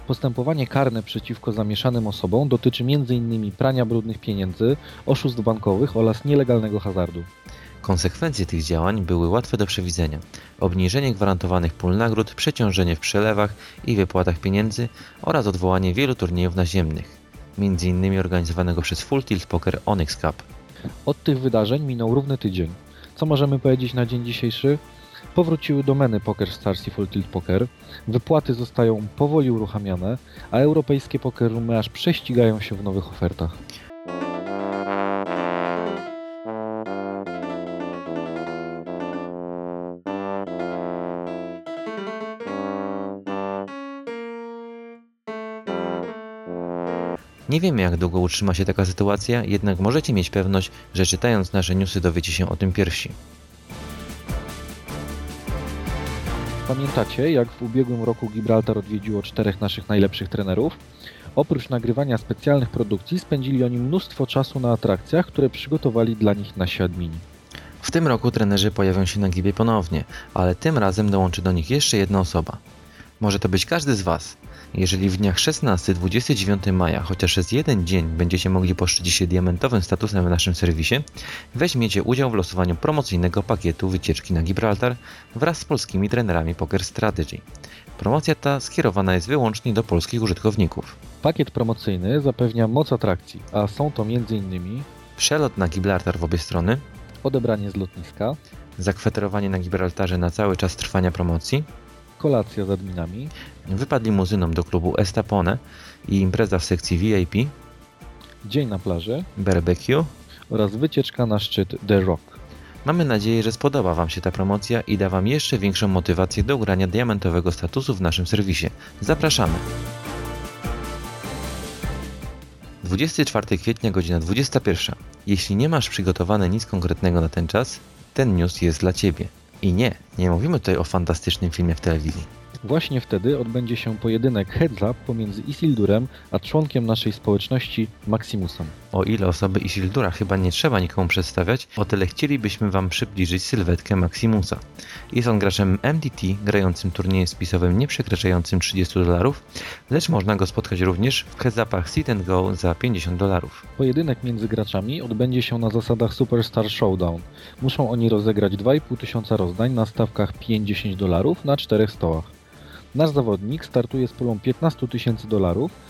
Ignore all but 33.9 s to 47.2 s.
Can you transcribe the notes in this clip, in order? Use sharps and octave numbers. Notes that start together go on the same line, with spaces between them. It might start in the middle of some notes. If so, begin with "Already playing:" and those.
Already playing: E4
F2 C#4
D4
E4
G2 F4
E4
F4
G2
F2 E4
D4
E4
E4
F4
A3
G3
F4
E4
A2
G2 F4
F2 F4
E4
D4
E4
E4
D4
C#4
E2 E4
D4
E4
F4
E2 F4
F2 E4
D4
D4
G2 D4
F2 E4
F4
E4
E4
E4
E4
A3
G3
A3
A3
A#3
G2 C#4
G2 D4
C#4
A#3
A3
F2 G3
A#3
A3
F2
A#3